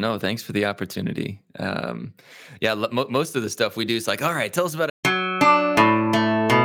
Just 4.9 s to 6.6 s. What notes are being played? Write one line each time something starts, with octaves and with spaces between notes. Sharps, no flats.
F#3
D4
A2
A3
B2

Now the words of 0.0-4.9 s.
No, thanks for the opportunity. Um, yeah, mo- most of the stuff we do is like, all right, tell us about